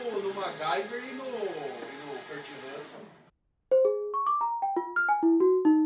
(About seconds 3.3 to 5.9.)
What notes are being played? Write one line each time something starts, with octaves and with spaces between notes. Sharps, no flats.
C5
G#4
C#6
D6
A#5
G5
F4
F6
G#5
E4
F#4
D#4